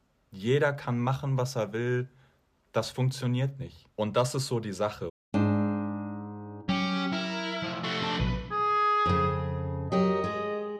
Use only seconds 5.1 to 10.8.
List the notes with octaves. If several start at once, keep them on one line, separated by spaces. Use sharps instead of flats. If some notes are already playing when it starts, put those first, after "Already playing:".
G#2 D4
F#3 C#4 G4
E4 A#4
F3 A3
F3 A3 F#4
D4 A5
A#1 B2 F#3 B4
G#4
F2 C#3
F#3 G4 A#4 D#5
G#3 G#4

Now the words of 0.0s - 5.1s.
Jeder kann machen, was er will das funktioniert nicht. Und das ist so die Sache.